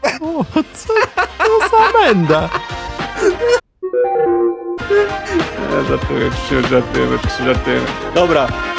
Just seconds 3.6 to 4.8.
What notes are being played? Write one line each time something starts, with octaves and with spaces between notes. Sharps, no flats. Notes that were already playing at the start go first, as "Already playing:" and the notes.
F#4
B4
G5
A#4
F4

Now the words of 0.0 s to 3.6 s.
O, co to za menda?